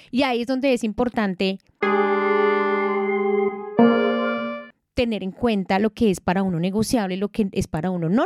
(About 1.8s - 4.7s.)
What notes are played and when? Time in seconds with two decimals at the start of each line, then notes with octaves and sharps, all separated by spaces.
1.83 G#3 D4 G4 G#4 C6
3.79 A#3 C5 D5 F5